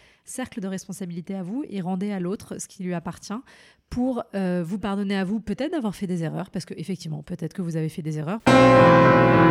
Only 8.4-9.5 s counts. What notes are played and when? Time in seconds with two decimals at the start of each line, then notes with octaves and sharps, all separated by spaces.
8.46 B1 C4
8.76 A2 E3
9.05 B1
9.33 A2 E3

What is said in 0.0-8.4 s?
cercle de responsabilité à vous et rendez à l'autre ce qui lui appartient pour vous pardonner à vous peut-être d'avoir fait des erreurs, parce qu'effectivement, peut-être que vous avez fait des erreurs.